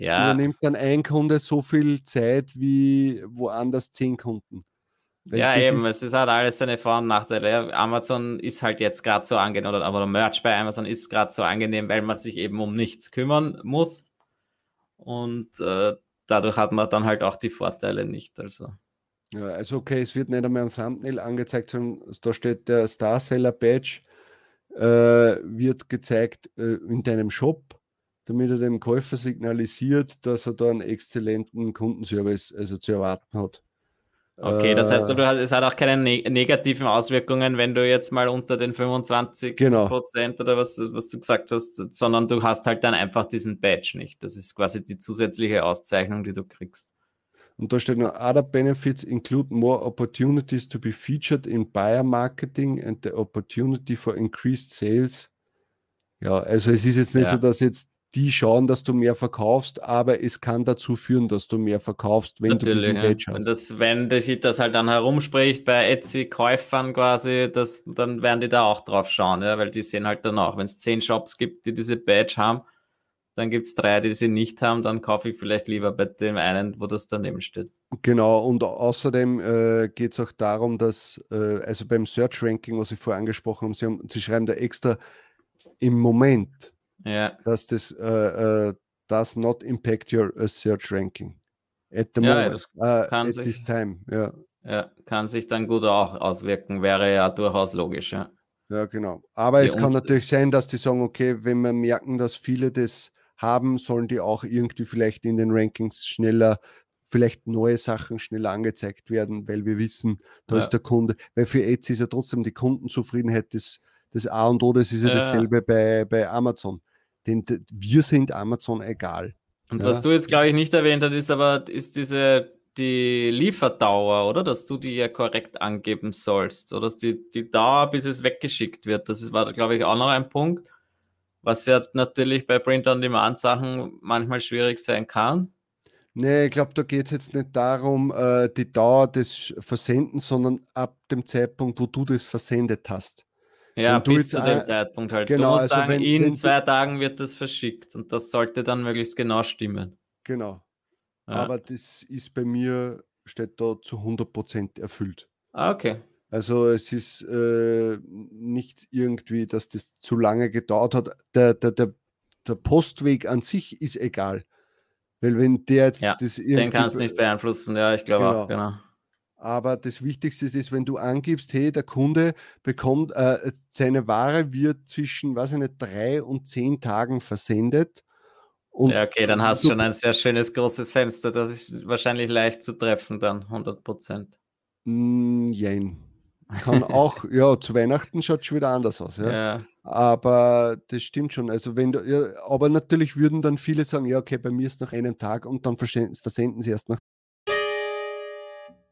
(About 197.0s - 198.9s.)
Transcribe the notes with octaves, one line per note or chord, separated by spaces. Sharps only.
G#4 D5 D#5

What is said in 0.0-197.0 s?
ja. übernimmt dann ein Kunde so viel Zeit wie woanders zehn Kunden. Weil ja, eben, ist es hat alles seine Vor- und Nachteile. Amazon ist halt jetzt gerade so angenehm, oder aber der Merch bei Amazon ist gerade so angenehm, weil man sich eben um nichts kümmern muss. Und äh, dadurch hat man dann halt auch die Vorteile nicht. Also. Ja, also okay, es wird nicht einmal am Thumbnail angezeigt, sondern da steht der Star Seller Badge, äh, wird gezeigt äh, in deinem Shop damit er dem Käufer signalisiert, dass er da einen exzellenten Kundenservice also zu erwarten hat. Okay, das heißt, äh, du hast, es hat auch keine ne negativen Auswirkungen, wenn du jetzt mal unter den 25 genau. Prozent oder was, was du gesagt hast, sondern du hast halt dann einfach diesen Badge nicht. Das ist quasi die zusätzliche Auszeichnung, die du kriegst. Und da steht noch, other benefits include more opportunities to be featured in buyer marketing and the opportunity for increased sales. Ja, also es ist jetzt nicht ja. so, dass jetzt die schauen, dass du mehr verkaufst, aber es kann dazu führen, dass du mehr verkaufst, wenn Natürlich, du diesen ja. Page hast. Wenn das, wenn sich das halt dann herumspricht bei Etsy-Käufern quasi, das, dann werden die da auch drauf schauen, ja, weil die sehen halt dann auch, wenn es zehn Shops gibt, die diese Badge haben, dann gibt es drei, die sie nicht haben, dann kaufe ich vielleicht lieber bei dem einen, wo das daneben steht. Genau, und außerdem äh, geht es auch darum, dass, äh, also beim Search Ranking, was ich vorher angesprochen habe, sie, haben, sie schreiben da extra im Moment ja. dass das äh, uh, does not impact your uh, search ranking. At the ja, moment, uh, kann at sich, this time. Ja. ja, kann sich dann gut auch auswirken, wäre ja durchaus logisch. Ja, ja genau. Aber die es kann natürlich sein, dass die sagen, okay, wenn wir merken, dass viele das haben, sollen die auch irgendwie vielleicht in den Rankings schneller vielleicht neue Sachen schneller angezeigt werden, weil wir wissen, da ja. ist der Kunde, weil für Etsy ist ja trotzdem die Kundenzufriedenheit das, das A und O, das ist ja, ja. dasselbe bei, bei Amazon. Denn wir sind Amazon egal. Und ja. was du jetzt, glaube ich, nicht erwähnt hast, ist aber, ist diese, die Lieferdauer, oder? Dass du die ja korrekt angeben sollst. Oder dass die, die Dauer, bis es weggeschickt wird. Das war, glaube ich, auch noch ein Punkt, was ja natürlich bei Print-on-Demand-Sachen manchmal schwierig sein kann. Nee, ich glaube, da geht es jetzt nicht darum, äh, die Dauer des Versendens, sondern ab dem Zeitpunkt, wo du das versendet hast. Ja, bis zu dem Zeitpunkt halt. Genau, du musst also sagen, wenn, in wenn zwei Tagen wird das verschickt und das sollte dann möglichst genau stimmen. Genau. Ja. Aber das ist bei mir, steht da zu 100% erfüllt. Ah, okay. Also es ist äh, nicht irgendwie, dass das zu lange gedauert hat. Der, der, der, der Postweg an sich ist egal. Weil wenn der jetzt ja, das irgendwie... Den kannst du nicht beeinflussen, ja, ich glaube genau. auch, genau. Aber das Wichtigste ist, wenn du angibst, hey, der Kunde bekommt, äh, seine Ware wird zwischen, ich nicht, drei und zehn Tagen versendet Und ja, okay, dann hast du schon ein sehr schönes großes Fenster. Das ist wahrscheinlich leicht zu treffen dann, 100 Prozent. Mm, jein. Kann auch, ja, zu Weihnachten schaut es schon wieder anders aus. Ja. ja. Aber das stimmt schon. Also wenn du, ja, aber natürlich würden dann viele sagen, ja, okay, bei mir ist nach einem Tag und dann versenden sie erst nach